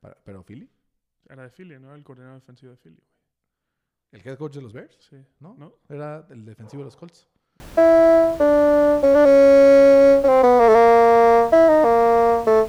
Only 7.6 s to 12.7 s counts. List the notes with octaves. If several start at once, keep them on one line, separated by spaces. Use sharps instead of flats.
E4
D4
C#4
D4
C#4
C#4
C4
B3
A#3
A3
A#3
E4
D#4
A#3
A3